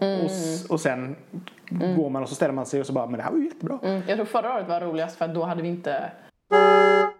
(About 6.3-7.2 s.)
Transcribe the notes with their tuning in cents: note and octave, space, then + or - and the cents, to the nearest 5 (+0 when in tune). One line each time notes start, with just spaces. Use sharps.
G3 -35 G#4 +0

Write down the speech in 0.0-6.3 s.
Mm. Och, och sen går man och så ställer man sig och så bara, men det här var ju jättebra. Mm. Jag tror förra året var roligast för då hade vi inte,